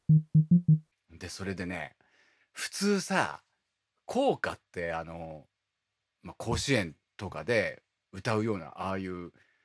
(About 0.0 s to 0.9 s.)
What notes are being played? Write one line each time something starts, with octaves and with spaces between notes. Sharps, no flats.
D#3
D#3
F3
D#3